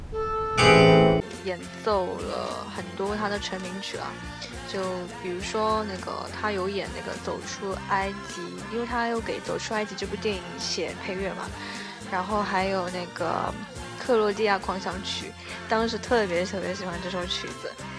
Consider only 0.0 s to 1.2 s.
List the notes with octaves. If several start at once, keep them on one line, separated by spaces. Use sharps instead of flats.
A4
A1 E3 C4 G4 G#4 F#5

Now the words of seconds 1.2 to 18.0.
演奏了很多他的成名曲啊，就比如说那个他有演那个《走出埃及》，因为他有给《走出埃及》这部电影写配乐嘛，然后还有那个。克罗地亚狂想曲，当时特别特别喜欢这首曲子，